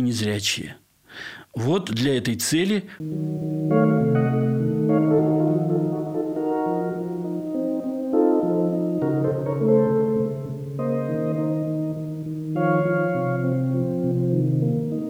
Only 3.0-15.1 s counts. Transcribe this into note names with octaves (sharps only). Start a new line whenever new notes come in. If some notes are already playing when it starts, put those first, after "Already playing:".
Already playing: D#3
F#3
D#3
A3 C#5 F5
C3
D#5 F#5
A3
D#3
D#4 C#5 F5
A4
D#3 F#4
F4
F3 F#4
F4 A4
D#4
F#4
D#4
F4 A4
D#4 F#4 A#4
F3
F3
D#4
C4
C4
D#4 F4 A4
F3
D#4
C#3 F#4 A#4
A4 C5
C#3
A#4 C#5
A3
A4 C5
C#3
C#3
C#3
A#3 C5 D#5
D#3
D#4
D#3
D#3
D#3
F3 C#5 F5
F3
C3
C4
F3
C3
D#3
A#3
D#4